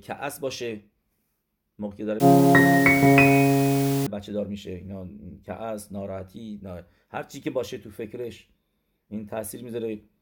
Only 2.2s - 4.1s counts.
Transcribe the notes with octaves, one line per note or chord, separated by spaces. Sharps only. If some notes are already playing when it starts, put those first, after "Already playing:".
Already playing: C#3 F3
C#3 A#6
C#7
C#3
D#7